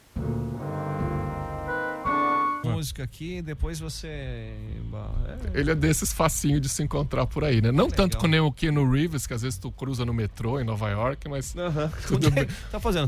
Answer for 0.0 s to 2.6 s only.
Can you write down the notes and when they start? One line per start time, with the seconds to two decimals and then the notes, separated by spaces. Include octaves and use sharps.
0.16 D2 A#2 C#3
0.58 G2 D3 A#3 C4 D#4
0.99 F#1 C#2
1.67 B4
2.05 E2 D3 C4 D4 C#6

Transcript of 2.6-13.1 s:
uma música aqui, depois você. É, Ele é desses facinho de se encontrar por aí, né? Não Legal. tanto com nem o Keanu Reeves, que às vezes tu cruza no metrô em Nova York, mas tudo bem. Tá fazendo?